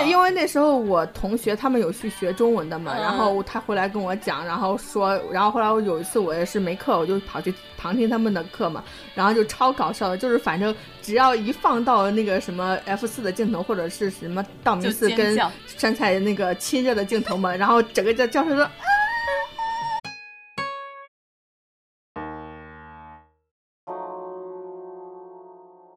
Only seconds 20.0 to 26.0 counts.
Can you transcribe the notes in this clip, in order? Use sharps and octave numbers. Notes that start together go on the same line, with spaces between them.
G#5
C#5
D#2
F3 F#3 A3 D#4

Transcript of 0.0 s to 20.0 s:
对，因为那时候我同学他们有去学中文的嘛，嗯然后他回来跟我讲，然后说，然后后来我有一次我也是没课，我就跑去旁听他们的课嘛，然后就超搞笑的，就是反正只要一放到那个什么 F 四的镜头，或者是什么道明寺跟 山菜那个亲热的镜头嘛，然后整个教教室说啊。